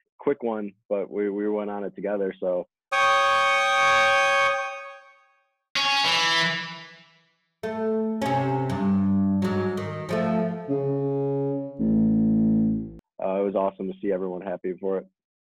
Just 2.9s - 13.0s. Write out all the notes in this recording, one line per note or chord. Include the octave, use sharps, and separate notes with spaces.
C#5 G5 C#6 D#6
C#4
E3
A3
C3 C#4
G2
G#2 F#3
D#3
F3 G3 A3
C#3
A1